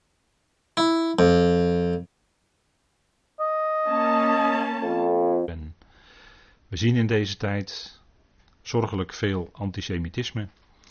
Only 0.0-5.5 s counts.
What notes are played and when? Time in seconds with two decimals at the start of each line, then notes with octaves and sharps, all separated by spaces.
0.77 E4
1.19 F2
3.40 D#5
3.87 A#3 C#4 A5
4.83 F2